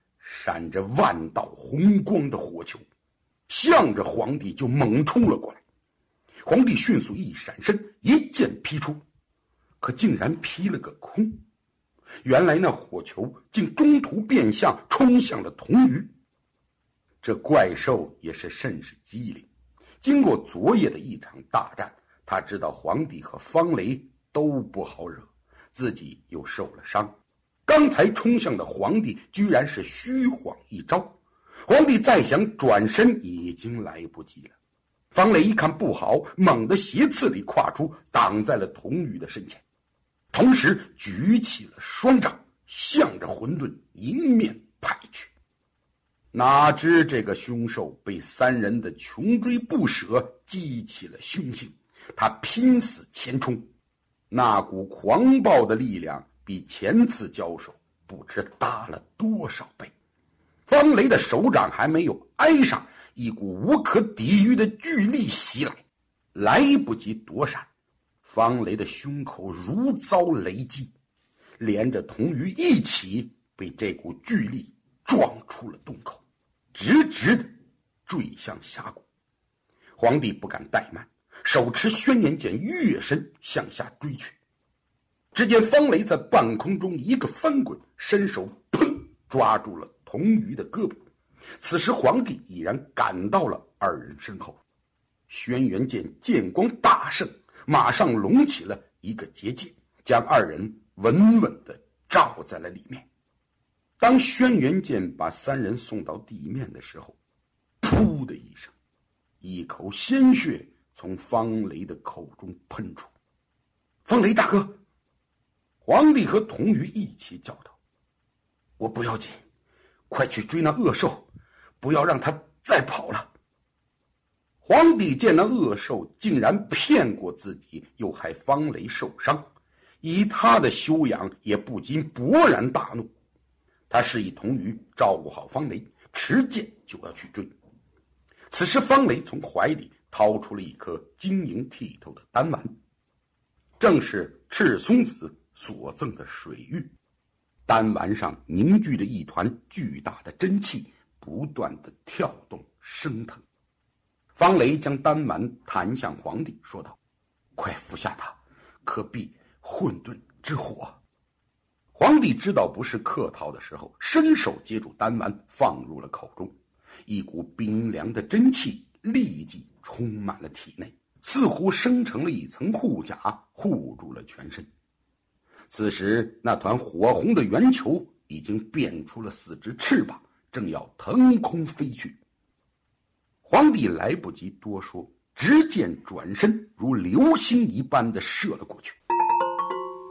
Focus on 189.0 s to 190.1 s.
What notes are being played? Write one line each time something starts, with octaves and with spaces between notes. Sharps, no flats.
F4 A#5
A5
A#5
C5 C6
C#6
F#4 C6